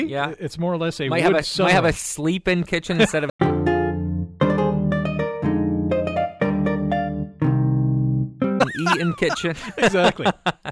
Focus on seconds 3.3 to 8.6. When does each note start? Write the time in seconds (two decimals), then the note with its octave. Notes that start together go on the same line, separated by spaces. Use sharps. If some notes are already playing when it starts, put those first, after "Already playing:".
3.41 F2 D3 F3 G4
3.66 F4 G#4
4.41 D#2 D3 G3 D4 C5
4.50 D5
4.58 G#4 C5
4.92 D5
5.05 D#5
5.19 A#4 D5
5.42 F2 D3 G#3 D#4
5.91 C5 D#5
6.07 D#5
6.16 D5 F5
6.41 D#2 D3 G3 A#4 D5
6.66 A#4 D5
6.92 D5 F5
7.42 C2 C3 D#3
8.42 G3 C4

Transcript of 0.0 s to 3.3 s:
Yeah. It's more or less a might have a might have a sleep-in kitchen instead of